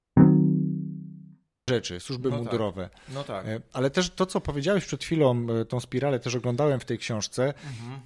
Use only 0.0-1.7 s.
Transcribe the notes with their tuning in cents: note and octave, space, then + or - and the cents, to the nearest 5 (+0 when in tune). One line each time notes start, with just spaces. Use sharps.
D#3 -25 F#3 +0 C4 -20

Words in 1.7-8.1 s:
rzeczy, służby no tak. mundurowe. Tak. No tak. Y, ale też to, co powiedziałeś przed chwilą, y, tą spiralę też oglądałem w tej książce, mhm.